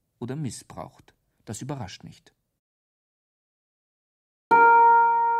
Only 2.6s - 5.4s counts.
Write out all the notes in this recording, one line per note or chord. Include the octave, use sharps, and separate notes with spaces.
A#4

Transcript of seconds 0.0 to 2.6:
oder missbraucht. Das überrascht nicht.